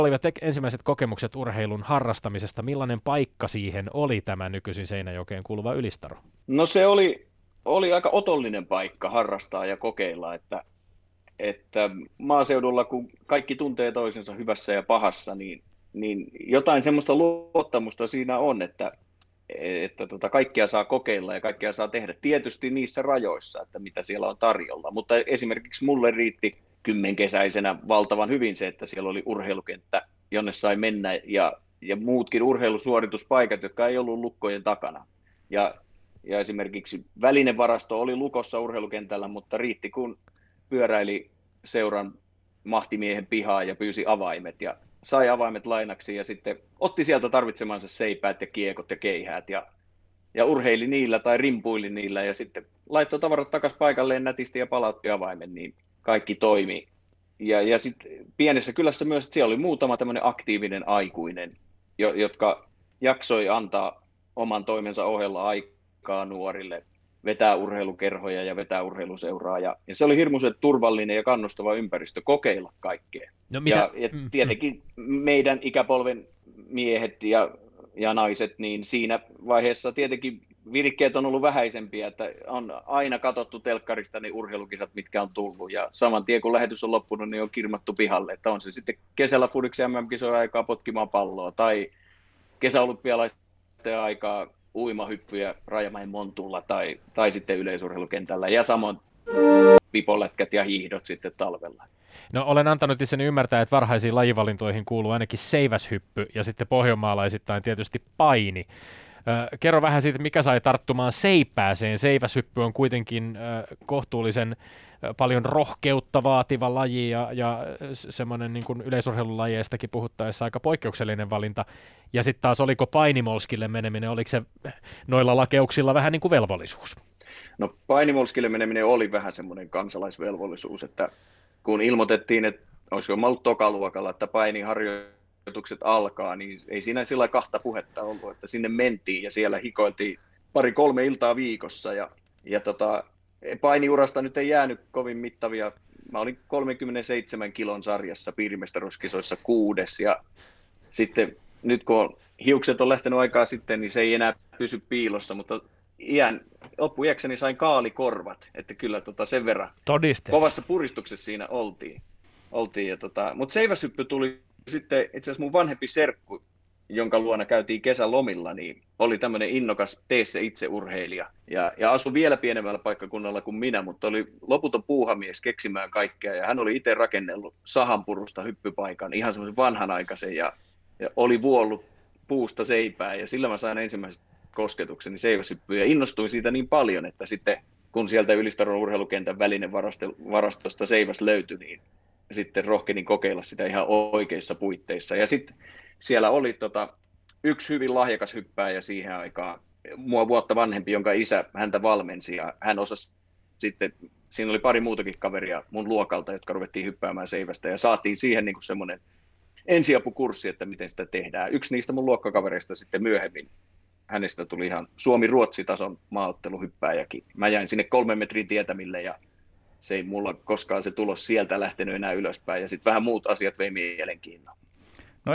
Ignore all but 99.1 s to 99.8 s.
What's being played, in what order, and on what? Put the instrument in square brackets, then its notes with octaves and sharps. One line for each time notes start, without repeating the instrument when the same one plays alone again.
[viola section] G3 D4 A#4